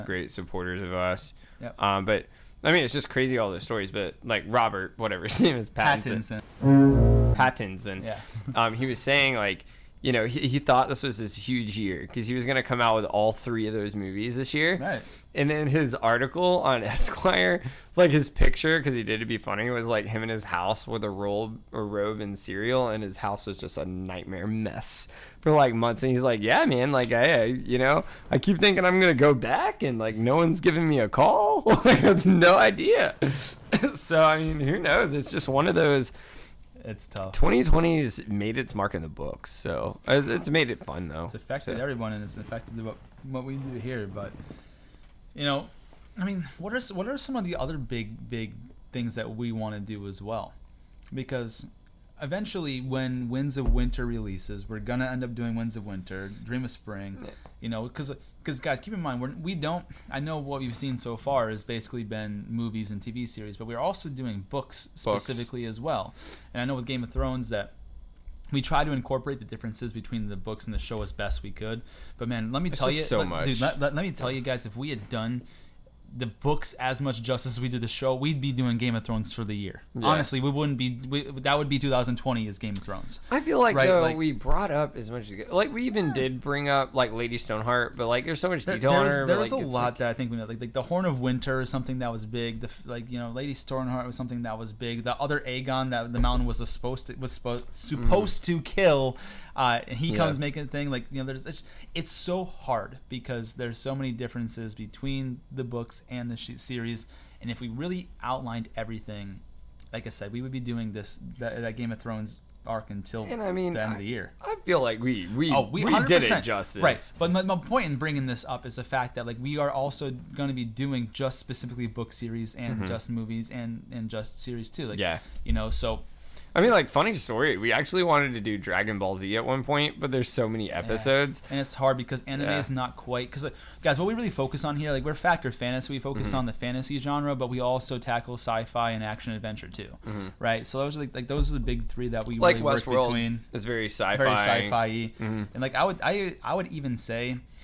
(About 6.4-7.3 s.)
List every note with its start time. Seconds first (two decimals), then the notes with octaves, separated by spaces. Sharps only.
6.60 C#3
6.89 A#1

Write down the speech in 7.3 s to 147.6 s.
Pattinson. Pattinson. Yeah. um, he was saying like, you know, he, he thought this was his huge year because he was going to come out with all three of those movies this year. Right. And then his article on Esquire, like his picture, because he did it to be funny, was like him in his house with a robe or robe and cereal, and his house was just a nightmare mess for like months. And he's like, "Yeah, man, like I, I- you know, I keep thinking I'm gonna go back, and like no one's giving me a call. I have no idea." so I mean, who knows? It's just one of those. It's tough. 2020's made its mark in the books, so uh, it's made it fun though. It's affected So- everyone, and it's affected what what we do here. But you know, I mean, what are what are some of the other big big things that we want to do as well? Because eventually, when Winds of Winter releases, we're gonna end up doing Winds of Winter, Dream of Spring. You know, because because guys, keep in mind we're, we don't. I know what we've seen so far has basically been movies and TV series, but we're also doing books specifically as well. And I know with Game of Thrones that we try to incorporate the differences between the books and the show as best we could. But man, let me It's tell you, so let, much. dude. Let, let, let me tell you guys, if we had done the books as much justice as we did the show, we'd be doing Game of Thrones for the year. Yeah. Honestly, we wouldn't be. We, that would be 2020 as Game of Thrones. I feel like Right, though like- we brought up as much as like we even did bring up like Lady Stoneheart, but like there's so much There, detail there's her. but, like, a lot like- that I think we know. Like, like the Horn of Winter is something that was big. The like you know Lady Stoneheart was something that was big. The other Aegon that the Mountain was supposed to was supposed supposed to kill. Uh, he Yeah. comes making a thing like you know there's it's it's so hard because there's so many differences between the books and the sh- series. And if we really outlined everything, like I said, we would be doing this that, that Game of Thrones arc until And I mean, the end I, of the year. I feel like we we Oh, we, we 100%. did it justice. Right. But my, my point in bringing this up is the fact that like we are also going to be doing just specifically book series and just movies and and just series too. Like Mm-hmm. Yeah. you know, so I mean, like funny story. We actually wanted to do Dragon Ball Z at one point, but there's so many episodes. and it's hard because anime Yeah. is not quite because guys, what we really focus on here, like we're factor fantasy, we focus Mm-hmm. on the fantasy genre, but we also tackle sci-fi and action adventure too, right? So those are like, like those are the big three that we Mm-hmm. Like really work between. is very sci-fi. very sci-fi Mhm. and like I would I I would even say